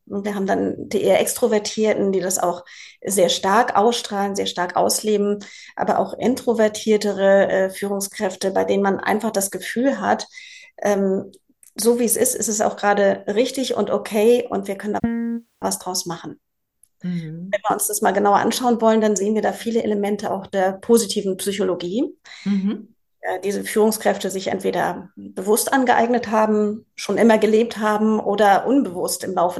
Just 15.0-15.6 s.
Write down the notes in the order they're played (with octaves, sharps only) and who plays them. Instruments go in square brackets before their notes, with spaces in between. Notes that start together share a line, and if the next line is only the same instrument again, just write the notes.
[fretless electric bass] A#3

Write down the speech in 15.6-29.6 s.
was draus machen. Mhm. Wenn wir uns das mal genauer anschauen wollen, dann sehen wir da viele Elemente auch der positiven Psychologie. Mhm diese Führungskräfte sich entweder bewusst angeeignet haben, schon immer gelebt haben oder unbewusst im Laufe